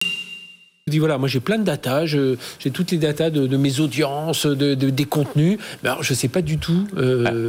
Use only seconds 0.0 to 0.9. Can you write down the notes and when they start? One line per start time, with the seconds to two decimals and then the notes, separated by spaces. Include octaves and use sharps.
0.01 F7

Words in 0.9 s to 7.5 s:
dis voilà, moi j'ai plein de data, j'ai toutes les datas de, mes audiences, de, des contenus, mais alors je ne sais pas du tout euh, ah.